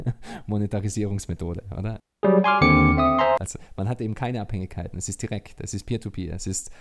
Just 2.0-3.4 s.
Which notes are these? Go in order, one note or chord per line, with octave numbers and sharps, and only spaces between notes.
F#3 G3 G#4
G#5 C6 D6 F6
D#2 D3 C4 D6 C#7
C4 E5 D#6
C5 E5 G#5 A#5 C6